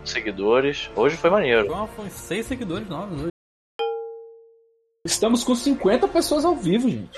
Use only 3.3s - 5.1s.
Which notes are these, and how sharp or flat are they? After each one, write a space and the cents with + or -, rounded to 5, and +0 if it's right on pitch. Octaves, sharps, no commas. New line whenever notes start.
A#4 -35 G#5 -35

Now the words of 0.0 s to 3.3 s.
seguidores. Hoje foi maneiro. Foi, uma- foi seis seguidores novos hoje.